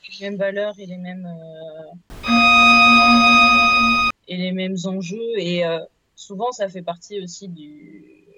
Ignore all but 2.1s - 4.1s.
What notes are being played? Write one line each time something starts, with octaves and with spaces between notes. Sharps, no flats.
A#3 D#6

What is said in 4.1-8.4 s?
et les mêmes enjeux et euh, souvent ça fait partie aussi du,